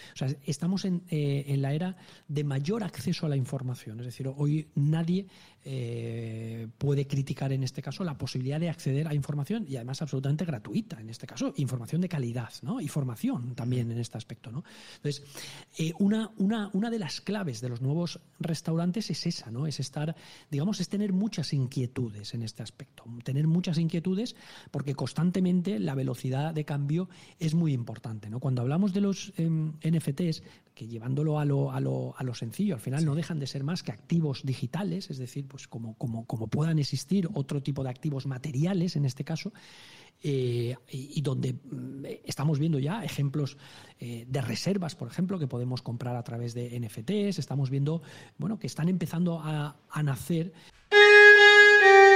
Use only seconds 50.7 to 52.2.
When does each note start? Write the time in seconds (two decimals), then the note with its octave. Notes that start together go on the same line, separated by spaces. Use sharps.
50.93 G#4 G#6
51.01 A#6
51.07 G#6
51.37 G#4
51.82 G4 A#6